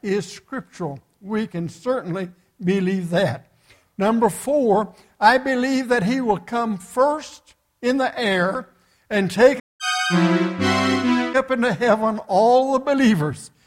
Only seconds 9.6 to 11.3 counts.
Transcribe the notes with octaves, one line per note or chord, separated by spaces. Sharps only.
F#5 D#6 G6
F3 F#3 E4
G2 C4 F#4 E5 C6
B3 E4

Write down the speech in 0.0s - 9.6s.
is scriptural. We can certainly believe that. Number four, I believe that he will come first in the air and take